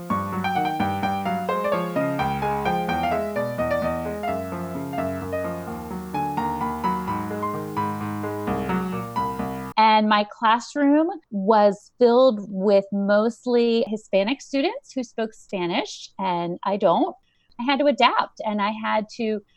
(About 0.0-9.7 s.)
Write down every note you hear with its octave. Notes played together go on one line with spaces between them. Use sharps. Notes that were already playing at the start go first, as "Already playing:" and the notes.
Already playing: F3
G2 C#6
F#3
G5
D#3 F#5
G5
G2 G5
G2 G5
F#3 F5
G#3 C5
D5
F3 C#5
C#3 D#5
C#2 G5
G#3 G#5
F3 G5
E2 G5
F5
G#3 E5
B2 D5
E2 D#5
D5
E2 D#5
G#3
F5
F#2 E5
F3
C#3
F5
F#2 E5
F#2
D#5
F3
D#2
F#3
D3 G#5
D#2 A#5
D#2 B5
F#3 B5
G#2 B5
G#3
C6
D#3
G#2 B5
G#2
G#3
C2
F#3
A#2
C2 B5
C2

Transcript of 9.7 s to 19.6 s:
And my classroom was filled with mostly Hispanic students who spoke Spanish, and I don't. I had to adapt and I had to